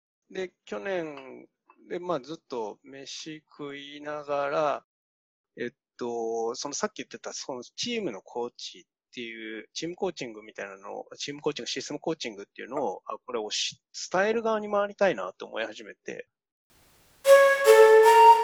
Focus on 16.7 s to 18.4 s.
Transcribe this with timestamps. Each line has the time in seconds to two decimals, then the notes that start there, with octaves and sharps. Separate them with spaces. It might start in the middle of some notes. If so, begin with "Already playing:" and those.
17.26 C#5
17.66 A4
18.04 A#5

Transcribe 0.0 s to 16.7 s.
う。で、去年、で、まあずっと飯食いながら、えっと、そのさっき言ってた、そのチームのコーチっていう、チームコーチングみたいなのを、チームコーチング、システムコーチングっていうのを、あ、これをし伝える側に回りたいなと思い始めて、